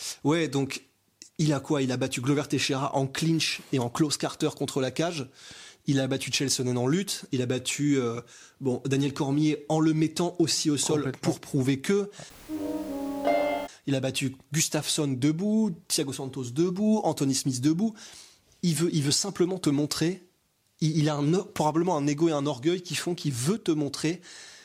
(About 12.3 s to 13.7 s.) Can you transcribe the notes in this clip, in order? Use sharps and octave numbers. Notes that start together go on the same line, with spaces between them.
G2 D#4
G3 C#4
D4 F5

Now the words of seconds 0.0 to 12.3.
ouais, donc, il a quoi? Il a battu Glover Teixeira en clinch et en close Carter contre la cage. Il a battu Chelsonen en lutte. Il a battu euh, bon Daniel Cormier en le mettant aussi au sol pour prouver que.